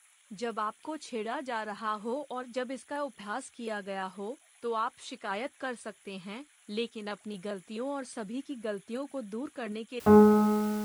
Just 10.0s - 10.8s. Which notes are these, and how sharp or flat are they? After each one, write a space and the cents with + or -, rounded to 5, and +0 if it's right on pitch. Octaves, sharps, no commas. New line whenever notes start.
G#3 +30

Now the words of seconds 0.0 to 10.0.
जब आपको छेड़ा जा रहा हो और जब इसका अभ्यास किया गया हो तो आप शिकायत कर सकते हैं। लेकिन अपनी गलतियों और सभी की गलतियों को दूर करने के